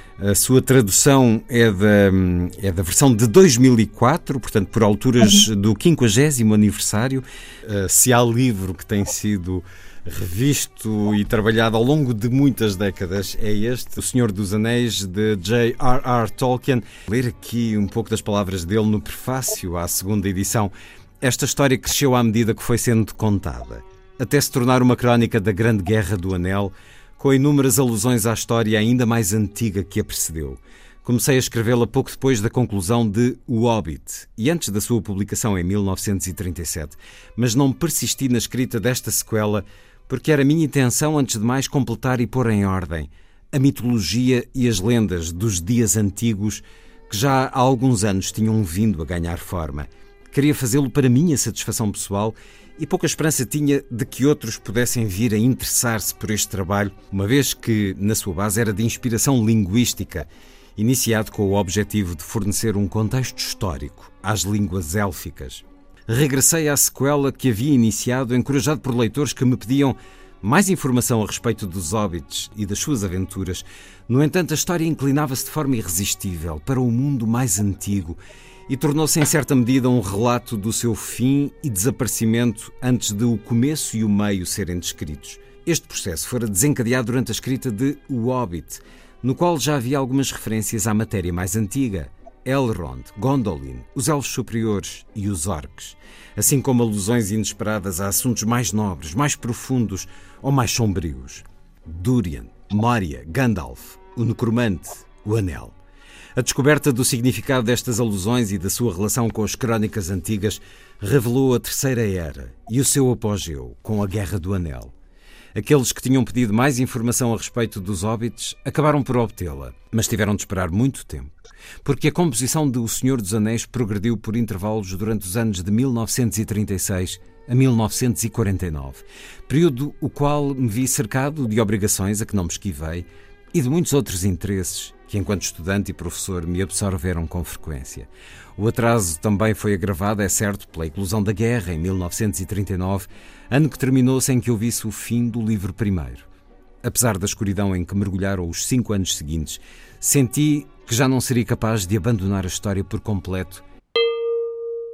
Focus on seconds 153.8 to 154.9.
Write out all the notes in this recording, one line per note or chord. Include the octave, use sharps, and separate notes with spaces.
A#4